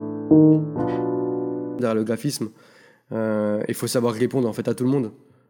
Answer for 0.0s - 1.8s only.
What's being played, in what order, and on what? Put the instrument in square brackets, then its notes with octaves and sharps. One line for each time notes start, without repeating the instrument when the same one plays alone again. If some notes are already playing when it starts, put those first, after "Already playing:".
Already playing: [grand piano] A2 E3 A3 D4
[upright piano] D#3
[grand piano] B2 F#3 B3 D4 F4